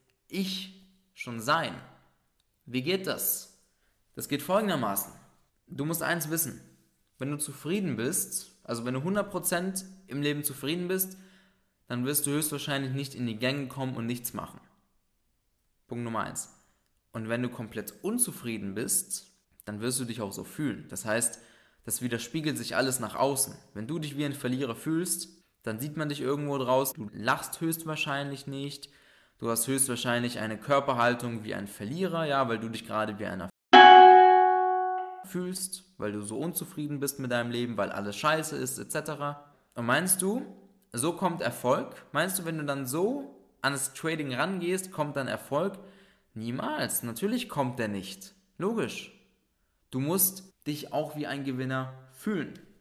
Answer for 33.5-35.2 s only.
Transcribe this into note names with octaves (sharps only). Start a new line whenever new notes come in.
F#4 G#5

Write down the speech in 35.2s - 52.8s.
fühlst, weil du so unzufrieden bist mit deinem Leben, weil alles scheiße ist, etc. Und meinst du, so kommt Erfolg? Meinst du, wenn du dann so an das Trading rangehst, kommt dann Erfolg? Niemals. Natürlich kommt der nicht. Logisch. Du musst dich auch wie ein Gewinner fühlen.